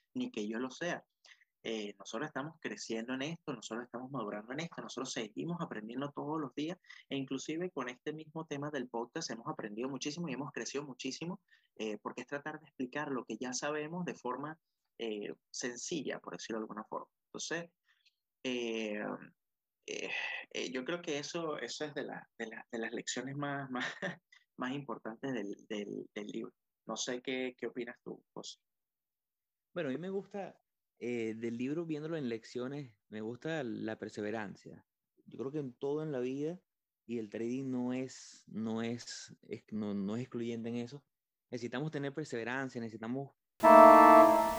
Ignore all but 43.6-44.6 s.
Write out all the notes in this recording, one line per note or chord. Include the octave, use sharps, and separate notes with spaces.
A3 A#3 D#4 E4 E5 A5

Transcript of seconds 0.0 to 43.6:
ni que yo lo sea. Eh, nosotros estamos creciendo en esto, nosotros estamos madurando en esto, nosotros seguimos aprendiendo todos los días e inclusive con este mismo tema del podcast hemos aprendido muchísimo y hemos crecido muchísimo eh, porque es tratar de explicar lo que ya sabemos de forma eh, sencilla, por decirlo de alguna forma. Entonces, yo creo que eso, eso es de, la, de, la, de las lecciones más, más, más importantes del, del, libro. No sé qué, qué opinas tú, José. Bueno, a mí me gusta eh, del libro, viéndolo en lecciones, me gusta la perseverancia. Yo creo que en todo en la vida, y el trading no es, no es, no, no, es excluyente en eso, necesitamos tener perseverancia, necesitamos,